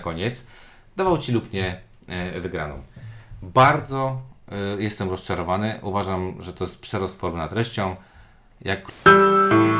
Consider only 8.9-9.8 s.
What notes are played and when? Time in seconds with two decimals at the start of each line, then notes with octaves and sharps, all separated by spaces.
9.06 G3 E6 G6
9.51 A2